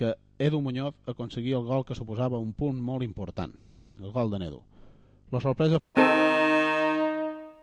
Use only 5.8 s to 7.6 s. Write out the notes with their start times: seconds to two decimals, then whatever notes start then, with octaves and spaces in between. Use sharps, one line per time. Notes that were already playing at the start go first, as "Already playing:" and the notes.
5.97 D#3 C4 D#4 A4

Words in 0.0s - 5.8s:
que Edu Muñoz aconseguia el gol que suposava un punt molt important, el gol de Nedu. La sorpresa